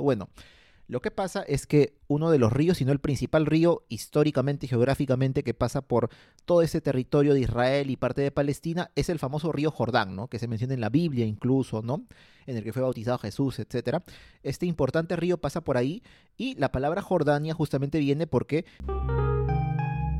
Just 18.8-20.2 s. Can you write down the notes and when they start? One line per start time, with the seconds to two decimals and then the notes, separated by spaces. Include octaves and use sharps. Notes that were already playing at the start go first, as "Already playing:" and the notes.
Already playing: C2
18.89 G4
19.03 C3
19.09 A#4
19.18 G#4
19.49 D#3 G5
19.79 G#5
19.94 C2